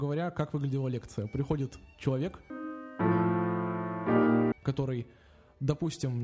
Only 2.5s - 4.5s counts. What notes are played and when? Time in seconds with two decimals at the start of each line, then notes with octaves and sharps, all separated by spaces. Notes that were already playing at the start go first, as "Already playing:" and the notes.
Already playing: C4 D#4
2.99 A2 F3 A3
4.06 A#2 G3 A#3 D#4 G4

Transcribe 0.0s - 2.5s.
говоря, как выглядела лекция. Приходит человек,